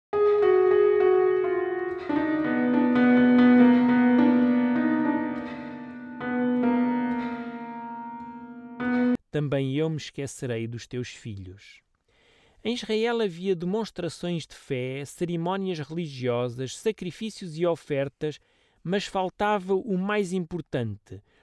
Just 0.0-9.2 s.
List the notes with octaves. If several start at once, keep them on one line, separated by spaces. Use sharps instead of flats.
G#4
F#4
G#4
F#4
F4
D4
D#4
B3
D4
B3
B3
B3
A#3
B3
D4
D#4
D4
B3
A#3
B3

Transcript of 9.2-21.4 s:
Também eu me esquecerei dos teus filhos. Em Israel havia demonstrações de fé, cerimónias religiosas, sacrifícios e ofertas mas faltava o mais importante,